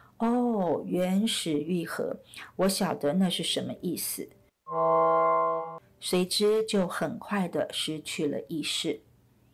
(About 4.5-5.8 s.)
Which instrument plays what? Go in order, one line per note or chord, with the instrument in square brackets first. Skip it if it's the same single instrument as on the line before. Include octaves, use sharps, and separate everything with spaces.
[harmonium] E3 [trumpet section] A#4 C#5 C6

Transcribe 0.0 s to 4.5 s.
哦，原始愈合，我晓得那是什么意思。